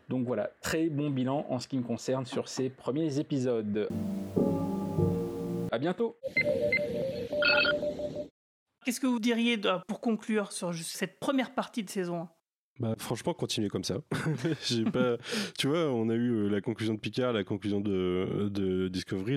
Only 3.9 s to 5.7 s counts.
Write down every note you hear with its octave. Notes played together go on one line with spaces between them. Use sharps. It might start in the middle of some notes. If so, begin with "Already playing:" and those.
Already playing: G2 F3 A3
A1 G2 F3 C#4 G4
A#1 A#2 F3